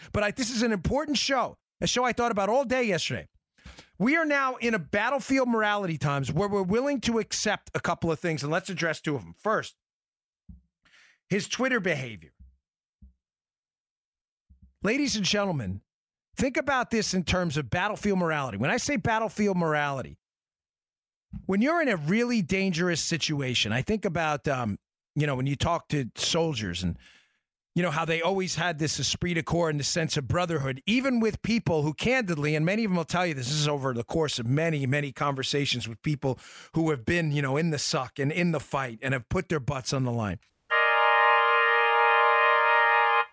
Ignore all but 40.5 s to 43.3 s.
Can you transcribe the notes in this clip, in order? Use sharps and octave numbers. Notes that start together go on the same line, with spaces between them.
A#4 D5 D#5 G#5 A#5 C6